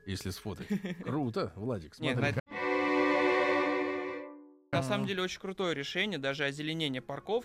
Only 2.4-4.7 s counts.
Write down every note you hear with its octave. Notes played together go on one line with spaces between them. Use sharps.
D4 F#4 B4 C5 D5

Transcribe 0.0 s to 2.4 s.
Если сфотать. Круто, Владик, Нет, смотри.